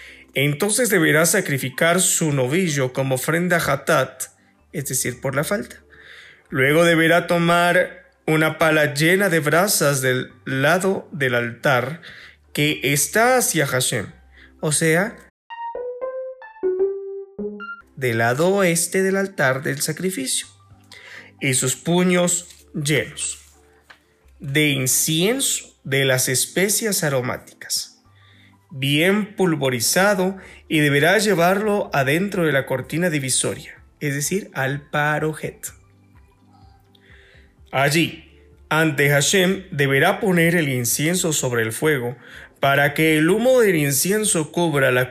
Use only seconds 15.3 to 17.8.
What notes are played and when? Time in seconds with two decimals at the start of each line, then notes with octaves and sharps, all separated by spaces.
15.50 A#5
15.75 B4
16.02 C5
16.42 A5
16.63 F#4
16.79 G4
17.39 G#3
17.60 F6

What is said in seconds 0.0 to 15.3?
Entonces deberá sacrificar su novillo como ofrenda hatat, es decir, por la falta. Luego deberá tomar una pala llena de brasas del lado del altar que está hacia Hashem, o sea,